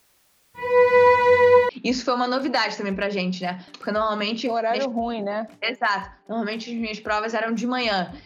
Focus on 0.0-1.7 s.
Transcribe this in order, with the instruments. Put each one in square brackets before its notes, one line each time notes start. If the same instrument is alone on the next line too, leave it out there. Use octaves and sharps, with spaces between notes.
[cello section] B4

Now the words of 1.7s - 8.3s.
Isso foi uma novidade também pra gente, né? Porque normalmente. Um horário ruim, né? Exato. Normalmente as minhas provas eram de manhã.